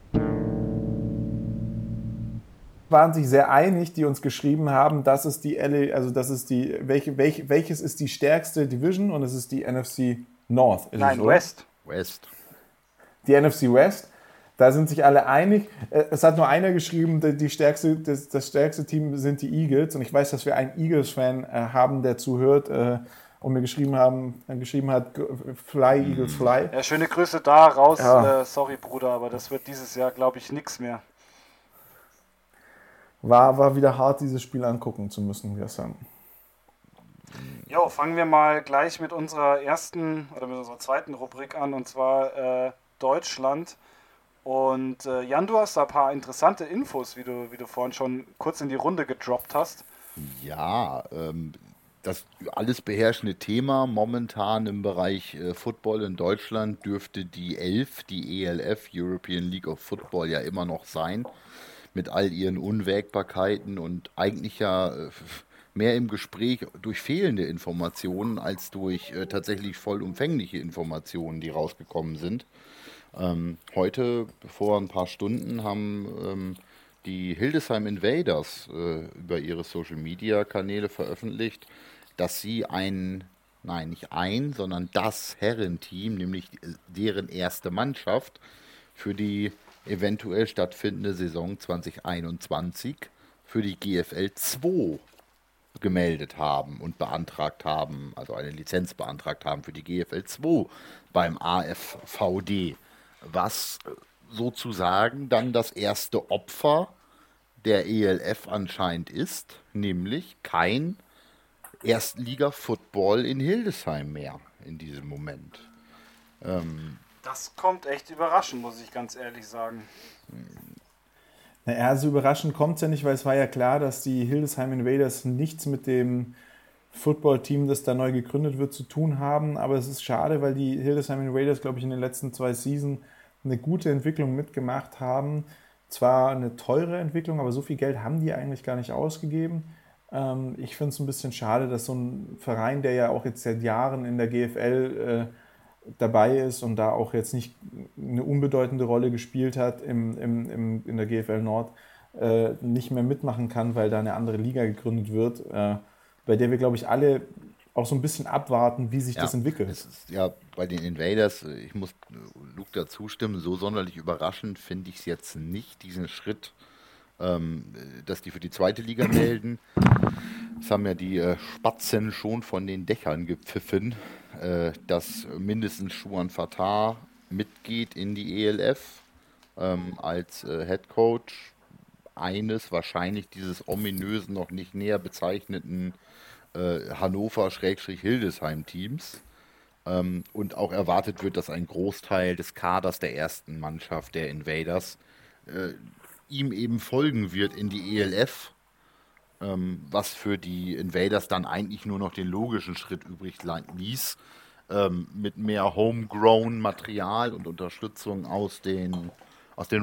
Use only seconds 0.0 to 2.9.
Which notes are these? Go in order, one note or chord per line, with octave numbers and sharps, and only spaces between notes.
A#1 A2 D3 D#3